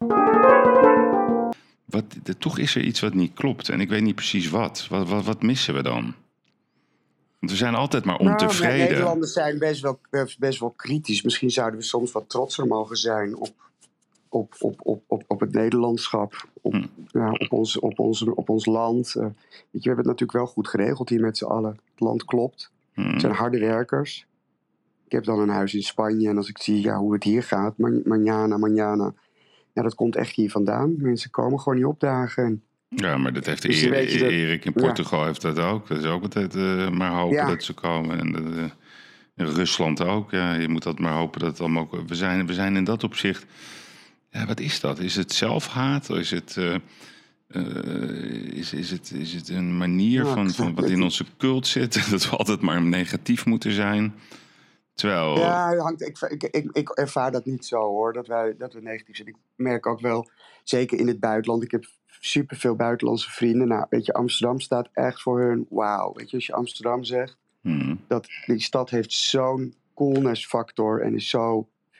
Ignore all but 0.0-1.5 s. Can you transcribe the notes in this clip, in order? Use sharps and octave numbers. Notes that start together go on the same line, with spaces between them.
A#3
G#4
D4 G4
A4
A#3 G#4
C5
G4 B4 C#5
A#3 B4
C5
D4 A4 B4
A#3
G4
A#3